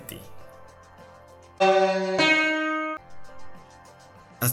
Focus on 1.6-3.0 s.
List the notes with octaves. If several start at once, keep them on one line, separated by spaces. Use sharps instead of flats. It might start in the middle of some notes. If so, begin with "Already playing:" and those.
Already playing: F#3
D#4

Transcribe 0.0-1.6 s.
ti.